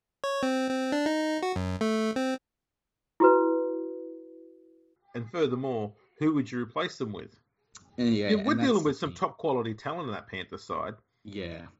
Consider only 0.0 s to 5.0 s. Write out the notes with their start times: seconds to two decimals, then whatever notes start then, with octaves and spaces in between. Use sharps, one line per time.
0.24 C#5
0.43 C4
0.69 C4
0.92 D4
1.06 D#4
1.43 F#4
1.56 F#2
1.81 A3
2.16 C4
3.20 E4 F#4 B4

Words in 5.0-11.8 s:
And furthermore, who would you replace them with? And yeah, Yeah, we're dealing with some top quality talent on that Panther side, Yeah,